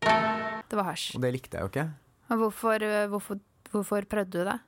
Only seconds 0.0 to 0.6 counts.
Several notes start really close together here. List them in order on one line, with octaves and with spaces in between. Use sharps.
A#4 A3 A4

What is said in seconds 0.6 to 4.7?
Det var hasj. Og det likte jeg jo ikke. Og hvorfor, eh, hvorfor, hvorfor prøvde du det?